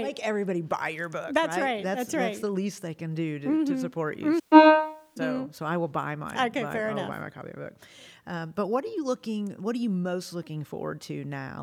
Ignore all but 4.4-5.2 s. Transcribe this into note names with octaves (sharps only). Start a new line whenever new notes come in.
D#4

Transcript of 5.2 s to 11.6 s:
So, so I will buy mine. Okay, buy, fair I will enough. buy my copy of the book. Um, but what are you looking? What are you most looking forward to now?